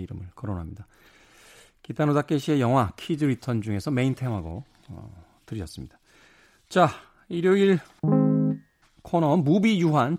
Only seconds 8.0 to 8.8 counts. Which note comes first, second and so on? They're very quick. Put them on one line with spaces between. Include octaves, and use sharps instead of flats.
D#3 G#3 C4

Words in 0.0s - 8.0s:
이름을 거론합니다. 기타노 다케시의 영화 Kids Return 중에서 메인 테마곡 어, 들으셨습니다. 자, 일요일